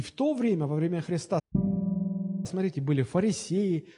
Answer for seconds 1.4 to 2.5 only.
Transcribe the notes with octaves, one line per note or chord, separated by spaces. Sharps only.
F3 G3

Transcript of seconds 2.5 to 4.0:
смотрите, были фарисеи,